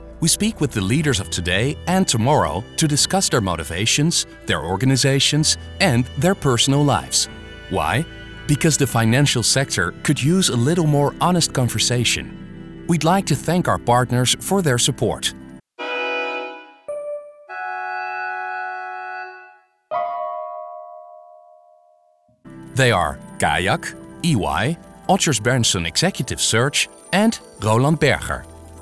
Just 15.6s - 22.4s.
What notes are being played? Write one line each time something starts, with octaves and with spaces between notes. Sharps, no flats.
C#4 D#4 E4 F#4 B4
D5
F#4 E5 G#5
D#5 F5 B5 C#6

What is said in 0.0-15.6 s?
We speak with the leaders of today and tomorrow to discuss their motivations, their organizations, and their personal lives. Why? Because the financial sector could use a little more honest conversation. We'd like to thank our partners for their support.